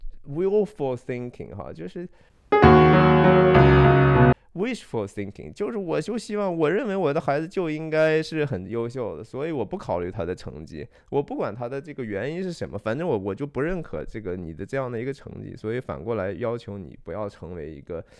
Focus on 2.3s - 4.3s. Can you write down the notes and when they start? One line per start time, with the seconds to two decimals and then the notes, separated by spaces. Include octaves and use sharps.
2.52 G#4
2.62 D#2 F#4
2.93 F#3
3.24 F#3
3.55 C#2
3.84 C#2
4.15 B2